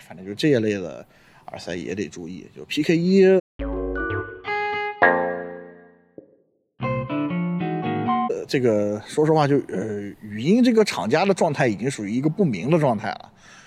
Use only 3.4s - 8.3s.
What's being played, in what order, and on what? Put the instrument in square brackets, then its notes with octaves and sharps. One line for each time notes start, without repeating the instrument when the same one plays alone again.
[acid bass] G#1 [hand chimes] C#4 A4 C#5
[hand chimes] F#4 A#4
E4 D6 F#6
[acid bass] G2 [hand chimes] F#4 A4
[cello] G#4
[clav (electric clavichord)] F2 A#3
[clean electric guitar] C2 A#2 F4 C5
D3 D4 E4
F3 C#5
E3 G#3 D#4 F#4
A2 D#3 G#3 A#3 C#4 F#4
A#3 F#5 B5 C6